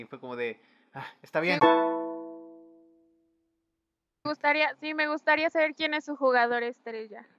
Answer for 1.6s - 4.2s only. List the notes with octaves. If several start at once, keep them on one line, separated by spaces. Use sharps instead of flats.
E4 B4 A5 C#6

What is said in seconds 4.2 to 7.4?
gustaría, sí, me gustaría saber quién es su jugador estrella.